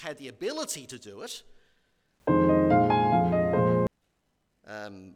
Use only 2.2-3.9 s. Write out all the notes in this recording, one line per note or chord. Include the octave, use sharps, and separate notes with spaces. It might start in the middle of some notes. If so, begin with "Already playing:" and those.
F2 D#3 G#3 C5
D#5
A#2 G#3 F5
G#5
F2 F3 G#3 F5
D#5
A#2 F3 G#3 C5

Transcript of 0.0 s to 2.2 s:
had the ability to do it.